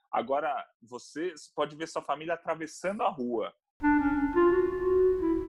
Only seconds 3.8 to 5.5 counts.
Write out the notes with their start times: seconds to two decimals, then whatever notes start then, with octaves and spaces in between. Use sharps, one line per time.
3.83 D4
4.00 C#4
4.36 F4
4.52 F#4
4.76 F#4
5.21 E4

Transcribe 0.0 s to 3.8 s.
Agora, você pode ver sua família atravessando a rua